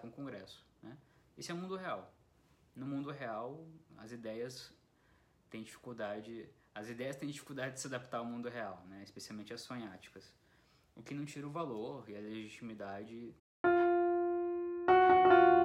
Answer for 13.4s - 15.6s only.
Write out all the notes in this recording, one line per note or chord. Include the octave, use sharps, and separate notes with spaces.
F4
F#4
F#4
F#4
F4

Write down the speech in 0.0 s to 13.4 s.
com o Congresso. Né? Esse é o mundo real. No mundo real, as ideias têm dificuldade, as ideias têm dificuldade de se adaptar ao mundo real, né? especialmente as sonháticas. O que não tira o valor e a legitimidade